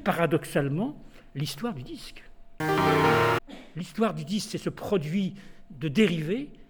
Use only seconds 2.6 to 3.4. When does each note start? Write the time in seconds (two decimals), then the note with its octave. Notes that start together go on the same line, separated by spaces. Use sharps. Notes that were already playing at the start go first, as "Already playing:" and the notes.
Already playing: D#3
2.69 G4
2.77 F#2
2.87 A4
3.04 A#2 A#4